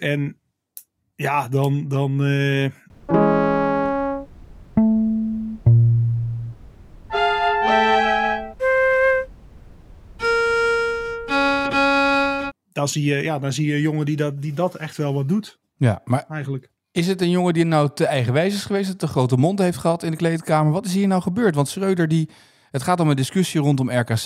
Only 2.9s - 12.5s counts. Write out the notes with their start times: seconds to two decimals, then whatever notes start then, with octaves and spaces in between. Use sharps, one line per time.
3.10 E3 G#3 C#4
4.77 A3
5.66 A#2
7.12 G#4 F5 A5
7.64 A3 E5 G5
7.97 G#5
8.60 C5
10.21 A#4
11.28 C#4
11.72 C#4